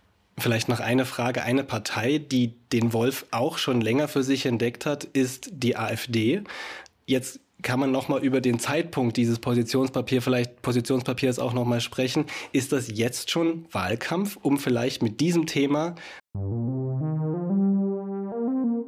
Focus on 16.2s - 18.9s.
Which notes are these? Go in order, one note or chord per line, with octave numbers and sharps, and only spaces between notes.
G2
A#2
C3
D#3
F3
G3
A#3
C4
A#3